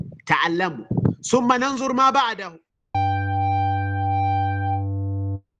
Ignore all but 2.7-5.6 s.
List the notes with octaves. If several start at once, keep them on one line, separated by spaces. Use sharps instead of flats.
G2 G5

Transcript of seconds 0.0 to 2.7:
تعلم. ثم ننظر ما بعده.